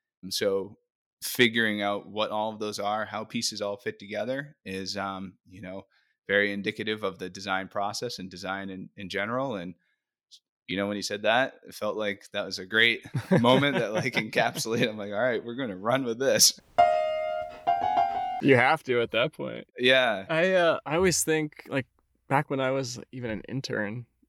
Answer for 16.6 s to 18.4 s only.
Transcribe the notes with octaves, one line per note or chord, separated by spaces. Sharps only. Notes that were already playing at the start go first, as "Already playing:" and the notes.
D#5 F5
F5 G5
F#5 G#5
F5 G5
F#5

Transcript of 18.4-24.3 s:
You have to at that point. Yeah. I, uh, I always think like back when I was even an intern,